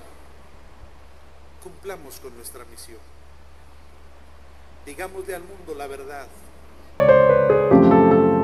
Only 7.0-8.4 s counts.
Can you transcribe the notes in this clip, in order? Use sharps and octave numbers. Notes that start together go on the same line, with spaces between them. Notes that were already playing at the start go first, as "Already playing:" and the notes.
Already playing: C#2 C#5 D5
C5
B4
G#4
F#2 C#3 F3 A3 C4 G4
A4
A4